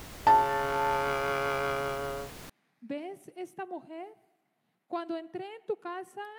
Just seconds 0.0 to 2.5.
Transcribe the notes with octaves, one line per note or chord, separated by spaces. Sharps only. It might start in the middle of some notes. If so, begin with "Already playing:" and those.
C#3 A5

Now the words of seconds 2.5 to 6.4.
¿ves esta mujer? Cuando entré en tu casa